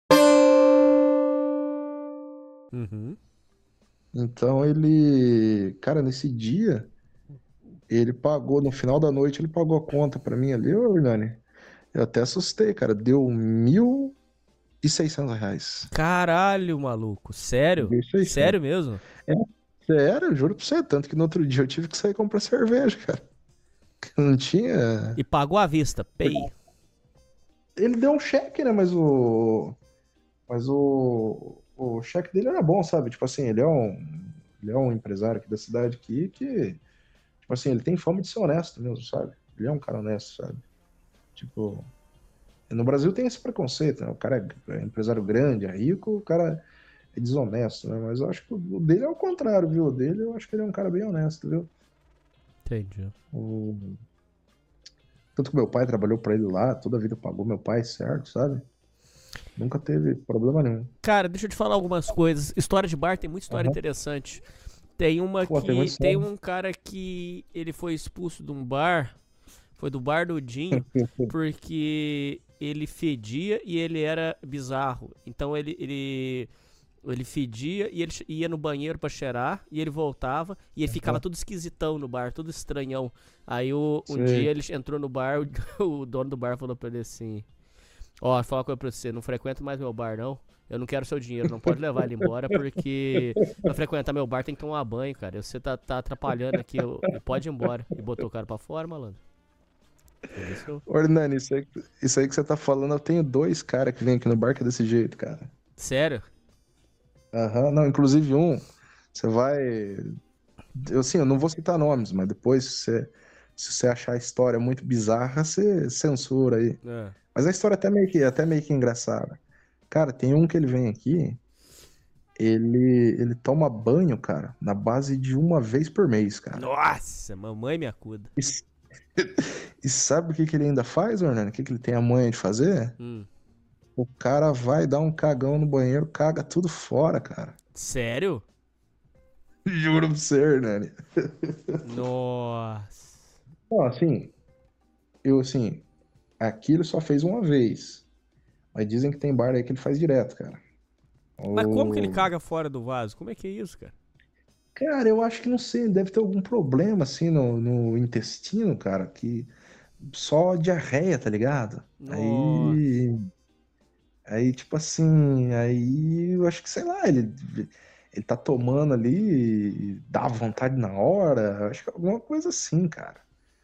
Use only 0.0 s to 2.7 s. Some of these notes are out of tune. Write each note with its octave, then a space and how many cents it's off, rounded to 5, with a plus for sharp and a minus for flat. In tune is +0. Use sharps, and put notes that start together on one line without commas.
D4 +0 C5 +0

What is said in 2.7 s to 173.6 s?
Uhum. Então ele. Cara, nesse dia, ele pagou, no final da noite, ele pagou a conta pra mim ali, ô Hernani. Eu até assustei, cara. Deu mil e seiscentos reais. Caralho, maluco. Sério? Sério mesmo? Sério, eu juro pra você. Tanto que no outro dia eu tive que sair comprar cerveja, cara. Não tinha. E pagou à vista. Pay. Ele deu um cheque, né? Mas o. Mas o. O cheque dele era bom, sabe? Tipo assim, ele é um. Ele é um empresário aqui da cidade aqui que. Tipo assim, ele tem fama de ser honesto mesmo, sabe? Ele é um cara honesto, sabe? Tipo. No Brasil tem esse preconceito, né? O cara é é empresário grande, é rico, o cara é desonesto, né? Mas eu acho que o dele é o contrário, viu? O dele eu acho que ele é um cara bem honesto, viu? Entendi. O... Tanto que meu pai trabalhou pra ele lá, toda a vida pagou meu pai, certo, sabe? Nunca teve problema nenhum. Cara, deixa eu te falar algumas coisas. História de bar tem muita história Aham. interessante. Tem uma Pô, que tem tem um cara que ele foi expulso de um bar, foi do bar do Dinho, porque ele fedia e ele era bizarro. Então ele ele ele fedia e ele ia no banheiro pra cheirar e ele voltava e ele ficava tudo esquisitão no bar, tudo estranhão. Aí o, um Sei. dia ele entrou no bar, o, o dono do bar falou pra ele assim: Ó, fala uma coisa pra você, não frequenta mais meu bar, não. Eu não quero seu dinheiro, não pode levar ele embora, porque pra frequentar meu bar tem que tomar banho, cara. Você tá, tá atrapalhando aqui, eu, pode ir embora. E botou o cara pra fora, malandro. Isso, Ô, Hernani, isso aí, isso aí que você tá falando, eu tenho dois caras que vêm aqui no bar que é desse jeito, cara. sério? Aham, não, inclusive um, você vai. Eu, assim, eu não vou citar nomes, mas depois, se você, se você achar a história muito bizarra, você censura aí. É. Mas a história é até meio que, até meio que engraçada. Cara, tem um que ele vem aqui, ele, ele toma banho, cara, na base de uma vez por mês, cara. Nossa, mamãe me acuda. E, e sabe o que, que ele ainda faz, Hernani? O que, que ele tem a manha de fazer? Hum. O cara vai dar um cagão no banheiro, caga tudo fora, cara. Sério? Juro pra você, Hernani. Nossa. Não, assim, eu assim, aqui ele só fez uma vez. Mas dizem que tem bar aí que ele faz direto, cara. Mas como que ele caga fora do vaso? Como é que é isso, cara? Cara, eu acho que não sei, deve ter algum problema assim no, no intestino, cara, que só diarreia, tá ligado? Aí. Aí, tipo assim, aí eu acho que, sei lá, ele, ele tá tomando ali, dá vontade na hora, acho que é alguma coisa assim, cara.